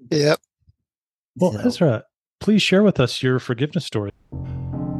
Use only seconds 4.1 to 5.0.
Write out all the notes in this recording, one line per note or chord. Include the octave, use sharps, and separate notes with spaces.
F1
F2 D3 G#3